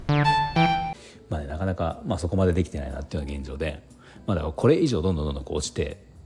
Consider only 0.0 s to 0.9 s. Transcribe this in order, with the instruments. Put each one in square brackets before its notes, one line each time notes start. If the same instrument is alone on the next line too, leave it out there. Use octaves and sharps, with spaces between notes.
[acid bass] D3
[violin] A5
[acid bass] E3 [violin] G5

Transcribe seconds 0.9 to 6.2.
まあね、なかなか、まあ、そこまでできてないなっていうのが現状で、まあ、だからこれ以上どんどんどんどんこう落ちて